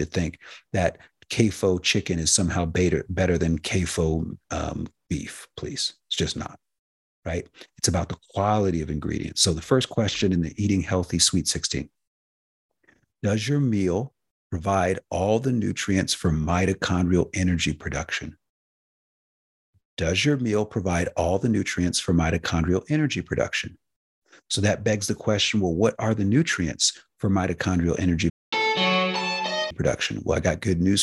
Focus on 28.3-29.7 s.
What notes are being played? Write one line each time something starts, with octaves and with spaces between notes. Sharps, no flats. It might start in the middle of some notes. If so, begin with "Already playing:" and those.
A4
F#3
A5
D#5